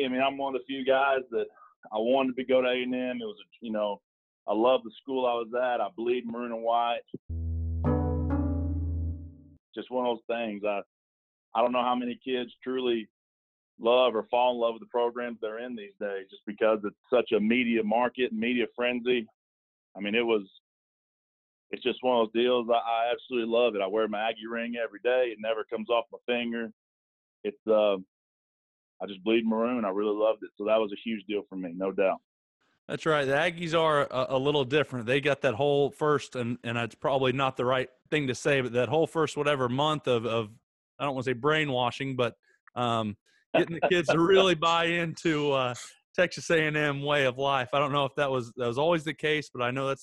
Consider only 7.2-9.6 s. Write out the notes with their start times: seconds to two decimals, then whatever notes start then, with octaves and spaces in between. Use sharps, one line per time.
7.29 E2
7.84 D3 B3 A4
8.30 C#4 D4